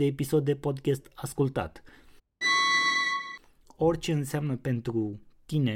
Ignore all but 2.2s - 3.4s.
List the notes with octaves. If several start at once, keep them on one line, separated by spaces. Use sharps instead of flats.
C#6 B6